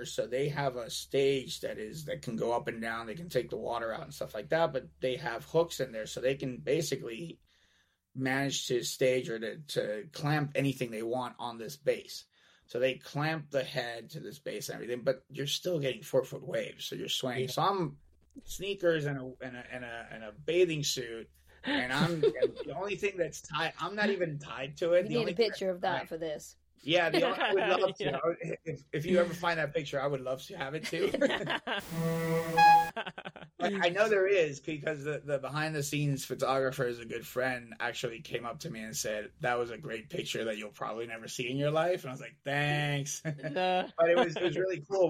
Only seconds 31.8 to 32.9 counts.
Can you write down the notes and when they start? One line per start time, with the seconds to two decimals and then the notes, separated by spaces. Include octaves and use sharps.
31.91 E3
32.57 G#5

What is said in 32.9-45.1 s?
I know there is because the, the behind the scenes photographer is a good friend. Actually, came up to me and said that was a great picture that you'll probably never see in your life. And I was like, thanks. but it was it was really cool.